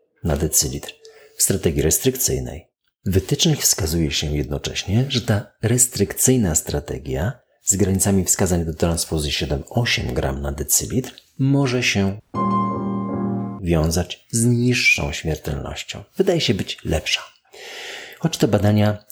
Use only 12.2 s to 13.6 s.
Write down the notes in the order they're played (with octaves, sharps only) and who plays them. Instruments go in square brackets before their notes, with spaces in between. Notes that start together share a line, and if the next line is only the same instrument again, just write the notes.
[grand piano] A#2 G3 A#3 C#4 [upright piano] C6
[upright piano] C6
[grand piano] A#2 G3 A#3 C#4
A#2 G3 A#3 C#4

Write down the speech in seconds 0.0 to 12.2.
na decylitr w strategii restrykcyjnej. W wytycznych wskazuje się jednocześnie, że ta restrykcyjna strategia z granicami wskazań do transfuzji 7-8 gram na decylitr może się